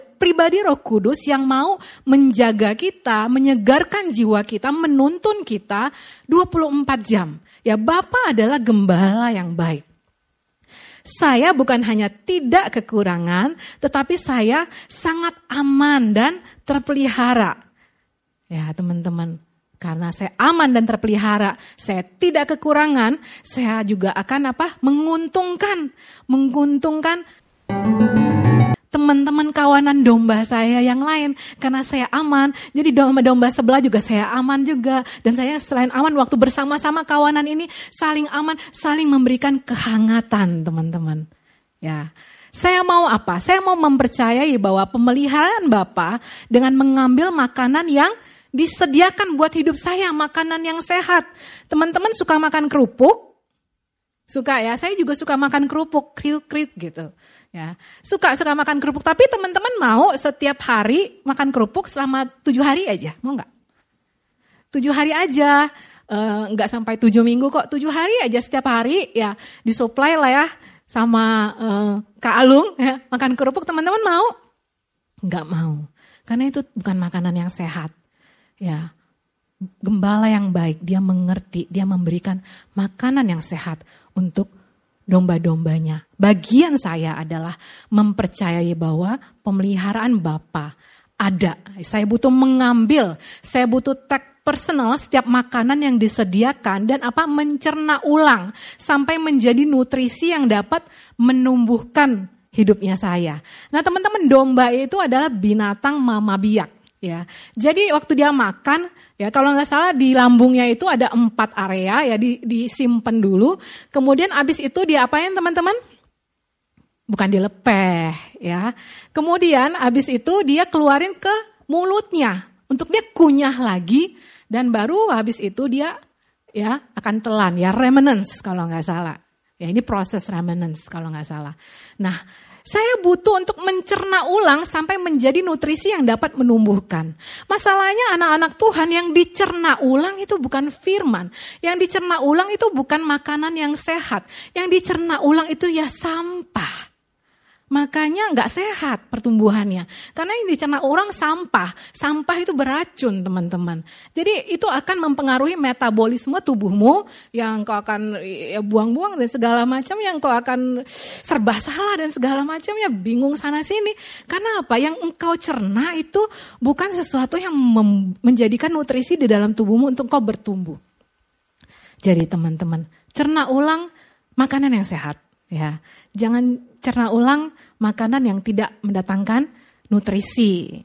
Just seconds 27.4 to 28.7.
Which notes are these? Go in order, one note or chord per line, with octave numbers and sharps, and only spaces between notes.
G3
A3
B3
D3
G#2
B2
F#5